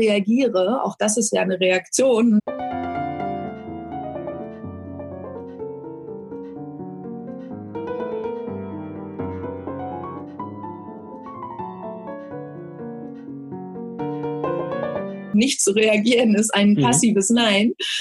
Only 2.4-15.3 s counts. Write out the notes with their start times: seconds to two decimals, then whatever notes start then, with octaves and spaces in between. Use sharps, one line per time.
2.47 C4 D5
2.59 F#5
2.71 F2 F5
2.83 F5
2.95 D3 F5
3.20 G3 F5
3.44 A3
3.67 E2
3.91 C#3 F#5
4.03 D#5
4.15 F3 D5
4.27 D5
4.39 A3
4.64 F#2
4.87 C#3
4.99 D5
5.11 F#3 C#5
5.24 C5
5.35 C4 A#4
5.59 C#3 A4
5.83 E3 A#4
6.07 G3 A4
6.31 C#4 A#4
6.56 D3
6.79 F#3
7.04 A#3
7.27 C4
7.51 G#2
7.75 E3 A#4
7.87 B4
7.99 A3 B4
8.12 A4
8.23 B3 A#4
8.47 G2
8.72 D#3
8.95 G3
9.19 F#2 A#4
9.43 F#2 B4
9.67 C#3 C5
9.79 F#5
9.91 F3 G#5
10.03 C#6
10.15 D4
10.39 G#2 B5
10.63 F3 A5
10.87 A3
11.12 C4
11.26 C#6
11.34 A#2 C6
11.42 B5
11.50 A#5
11.59 F#3 A5
11.83 A3 E5
12.07 D4 C#5
12.31 D3 B4
12.55 F3
12.79 A#3
13.03 C#4
13.27 C#3
13.52 F#3
13.75 A#3
13.99 D3 A#4
14.23 D3 A#4
14.44 C5
14.47 F3 B4
14.59 C5
14.71 A#3 C#5
14.83 D5
14.95 G3 D5